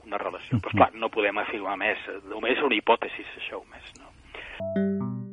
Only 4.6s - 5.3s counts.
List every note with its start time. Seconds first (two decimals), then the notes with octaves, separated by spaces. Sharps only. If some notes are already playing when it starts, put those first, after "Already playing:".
Already playing: G2 E5
4.76 G3
5.01 B2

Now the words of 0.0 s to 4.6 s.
Una relació. Però, clar, no podem afirmar més. Només és una hipòtesi, això, més, no?